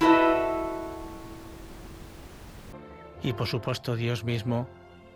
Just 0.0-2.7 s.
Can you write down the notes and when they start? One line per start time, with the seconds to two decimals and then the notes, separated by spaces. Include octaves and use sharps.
0.01 E4 F#4 A4 B4 D#5 E5